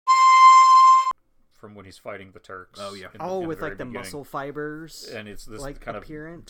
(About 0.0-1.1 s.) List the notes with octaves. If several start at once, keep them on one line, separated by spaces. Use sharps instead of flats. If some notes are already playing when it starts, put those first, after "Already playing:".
C6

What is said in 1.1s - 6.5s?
from when he's fighting the Turks. Oh, yeah. in- oh in with very like the beginning. muscle fibers and it's this like, kind appearance.